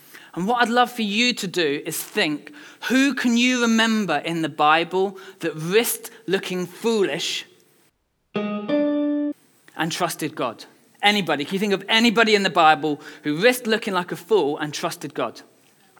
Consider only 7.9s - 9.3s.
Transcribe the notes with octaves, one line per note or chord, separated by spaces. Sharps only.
G#3
D4